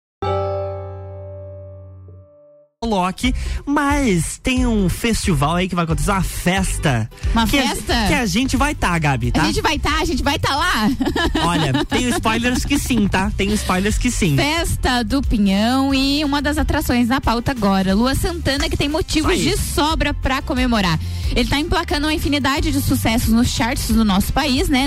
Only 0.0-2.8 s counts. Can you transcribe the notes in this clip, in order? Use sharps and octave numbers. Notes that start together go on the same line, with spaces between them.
F#2 D3 D#3 D4 G4 C5 G#5 E6